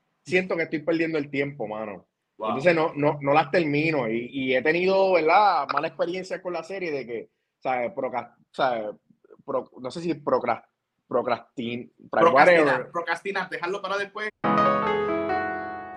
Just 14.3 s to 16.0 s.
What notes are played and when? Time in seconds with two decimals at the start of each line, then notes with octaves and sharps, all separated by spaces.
14.44 C#3 E3 G#3 B3 D#5
14.58 D#5
14.65 C#5
14.82 A4
14.87 G#4
15.08 E4
15.29 F#4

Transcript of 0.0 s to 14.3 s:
siento que estoy perdiendo el tiempo, mano. Wow. Entonces no, no, no las termino y, y he tenido, ¿verdad? Mala experiencia con la serie de que, ¿sabes? Procras- ¿sabes? Pro- no sé si procrast, procrastin, procrastinar, procrastinar, dejarlo para después.